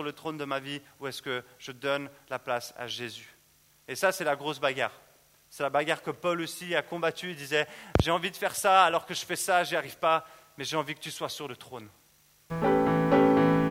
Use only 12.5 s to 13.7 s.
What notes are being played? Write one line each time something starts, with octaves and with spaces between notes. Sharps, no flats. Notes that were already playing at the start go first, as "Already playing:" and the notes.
Already playing: E3
A3 C#4 G4 B4
E3
A3 C#4 G4 B4
E3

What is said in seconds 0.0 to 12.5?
le trône de ma vie ou est-ce que je donne la place à Jésus? Et ça, c'est la grosse bagarre. C'est la bagarre que Paul aussi a combattue. Il disait J'ai envie de faire ça alors que je fais ça, j'y arrive pas mais j'ai envie que tu sois sur le trône.